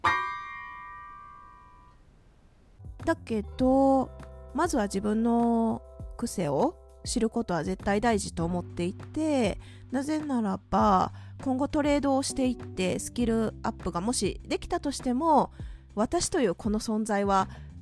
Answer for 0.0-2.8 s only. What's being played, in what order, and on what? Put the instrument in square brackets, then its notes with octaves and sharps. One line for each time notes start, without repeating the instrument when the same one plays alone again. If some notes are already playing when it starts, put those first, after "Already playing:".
[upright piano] B5 C#6 D6 G6 A#6 C7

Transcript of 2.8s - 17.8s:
だけど、まずは自分の癖を知ることは絶対大事と思っていて、なぜならば、今後トレードをしていってスキルアップがもしできたとしても、私というこの存在は